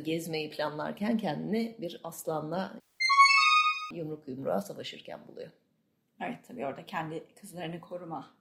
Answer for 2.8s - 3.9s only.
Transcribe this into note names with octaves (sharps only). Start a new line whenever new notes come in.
C7
C#6
C#7
E7
D#6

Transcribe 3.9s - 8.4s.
yumruk yumruğa savaşırken buluyor. Evet tabii orada kendi kızlarını koruma